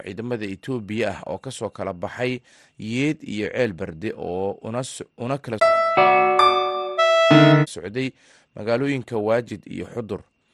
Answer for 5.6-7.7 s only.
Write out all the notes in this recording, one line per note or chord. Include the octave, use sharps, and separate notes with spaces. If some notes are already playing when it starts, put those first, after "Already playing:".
E5
F#4 D5
D6
E5
D3 D#3